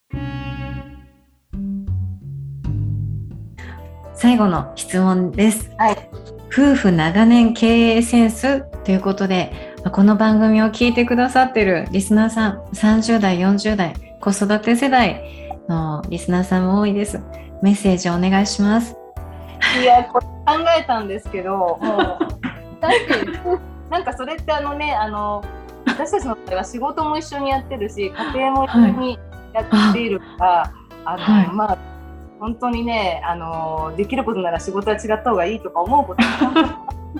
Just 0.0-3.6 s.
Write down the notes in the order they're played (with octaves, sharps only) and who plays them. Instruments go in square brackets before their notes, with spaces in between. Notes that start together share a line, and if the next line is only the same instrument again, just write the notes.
[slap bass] C2 B2 D4 [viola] C#4
[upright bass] G3
F#2
C#2
G#1 D2
A1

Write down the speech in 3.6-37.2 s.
最後の質問です。はい。夫婦長年経 営センスということで、この番組を聞いてくださってるリスナーさん、30代、40代、子育て世代のリスナーさんも多いです。メッセージお願いします。いや、これ考えたんですけど、もう、だってなんかそれってあのね、あの、私たちの場合は仕事も一緒にやってるし、家庭も一緒にやっているから、はい、あの、はい、まあ、本当にねあのできることなら仕事は違った方がいいとか思うことが